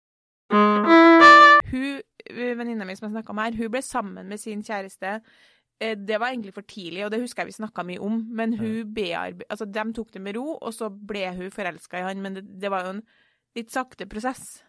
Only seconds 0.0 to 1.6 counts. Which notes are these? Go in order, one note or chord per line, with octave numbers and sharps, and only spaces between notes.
G#3
E4
D5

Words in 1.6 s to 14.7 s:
Hun, venninna mi som jeg snakka om her, hun ble sammen med sin kjæreste. Eh, Det var egentlig for tidlig, og det husker jeg vi snakka mye om, men hun bearbe... Altså, de tok det med ro, og så ble hun forelska i han, men det, det var jo en litt sakte prosess.